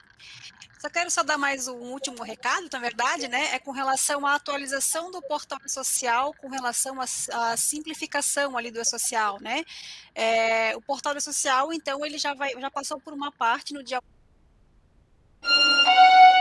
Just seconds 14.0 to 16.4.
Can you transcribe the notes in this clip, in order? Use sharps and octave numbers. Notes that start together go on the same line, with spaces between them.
F6
F#5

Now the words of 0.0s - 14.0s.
Só quero só dar mais um último recado, na verdade, né? É com relação à atualização do portal social, com relação à, simplificação ali do e-social, né? É, o portal e-social, então, ele já, vai, já passou por uma parte no dia